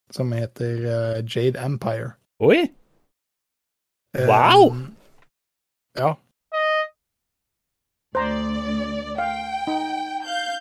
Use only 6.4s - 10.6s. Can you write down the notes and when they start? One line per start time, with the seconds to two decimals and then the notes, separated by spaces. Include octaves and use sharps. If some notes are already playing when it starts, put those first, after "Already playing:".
6.53 D#5
8.15 D2 C5 D5 A#5
9.18 F5 G5
9.67 D#4
10.24 F5 G6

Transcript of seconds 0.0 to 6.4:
som heter eh, Jade Empire. Oi. Wow! Wow! Ja.